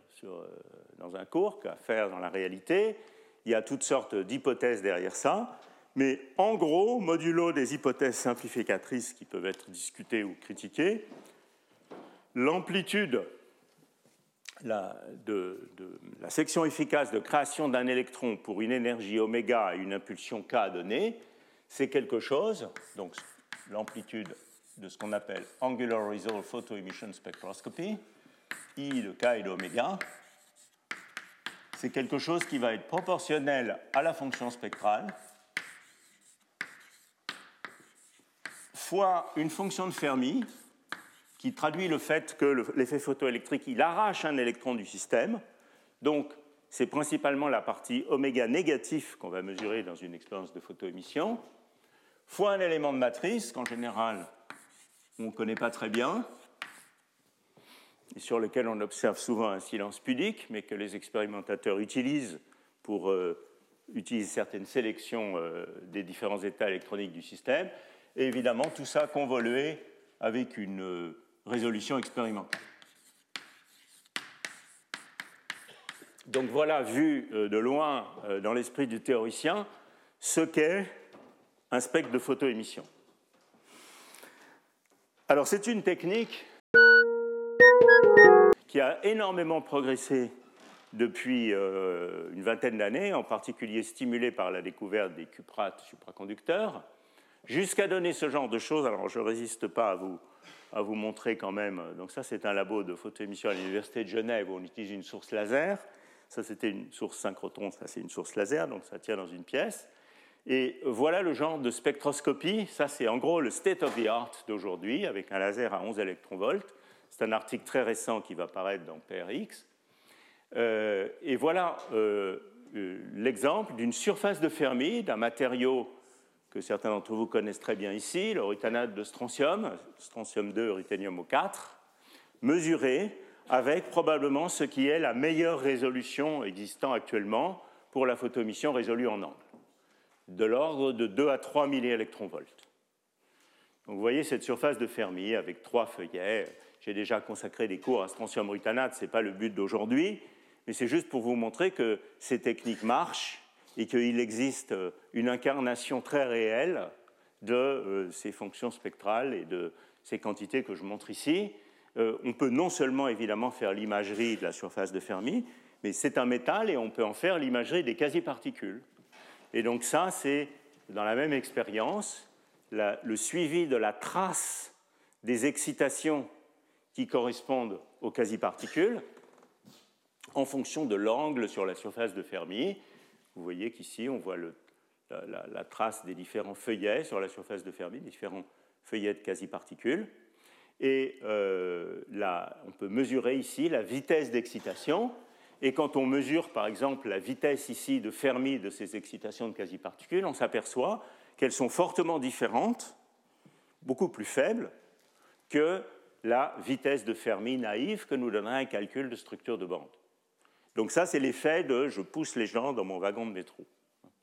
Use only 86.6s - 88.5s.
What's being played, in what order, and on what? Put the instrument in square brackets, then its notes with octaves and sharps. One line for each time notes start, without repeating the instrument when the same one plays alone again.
[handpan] A#4 [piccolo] F#6
[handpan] B4 [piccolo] A#6
[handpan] A#4
[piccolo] G#6
[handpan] G#4
[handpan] G#4 [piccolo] A#6
[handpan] F#4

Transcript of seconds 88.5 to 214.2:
qui a énormément progressé depuis une vingtaine d'années, en particulier stimulée par la découverte des cuprates supraconducteurs jusqu'à donner ce genre de choses. Alors, je ne résiste pas à vous, à vous montrer quand même. Donc, ça, c'est un labo de photoémission à l'Université de Genève où on utilise une source laser. Ça, c'était une source synchrotron, ça, c'est une source laser, donc ça tient dans une pièce. Et voilà le genre de spectroscopie. Ça, c'est en gros le state of the art d'aujourd'hui, avec un laser à 11 électronvolts. C'est un article très récent qui va paraître dans PRX. Euh, et voilà euh, euh, l'exemple d'une surface de Fermi, d'un matériau que certains d'entre vous connaissent très bien ici, le rutanate de strontium, strontium 2, ruthenium 4, mesuré avec probablement ce qui est la meilleure résolution existant actuellement pour la photoémission résolue en angle, de l'ordre de 2 à 3 milliélectronvolts. Donc vous voyez cette surface de Fermi avec trois feuillets. J'ai déjà consacré des cours à strontium rutanate, ce n'est pas le but d'aujourd'hui, mais c'est juste pour vous montrer que ces techniques marchent et qu'il existe une incarnation très réelle de ces fonctions spectrales et de ces quantités que je montre ici. on peut non seulement évidemment faire l'imagerie de la surface de Fermi, mais c'est un métal et on peut en faire l'imagerie des quasi-particules. Et donc ça, c'est dans la même expérience, le suivi de la trace des excitations qui correspondent aux quasi-particules en fonction de l'angle sur la surface de Fermi. Vous voyez qu'ici, on voit la, trace des différents feuillets sur la surface de Fermi, différents feuillets de quasi-particules. Et euh, là, on peut mesurer ici la vitesse d'excitation. Et quand on mesure, par exemple, la vitesse ici de Fermi de ces excitations de quasi-particules, on s'aperçoit qu'elles sont fortement différentes, beaucoup plus faibles, que la vitesse de Fermi naïve que nous donnerait un calcul de structure de bande. Donc ça, c'est l'effet de je pousse les gens dans mon wagon de métro.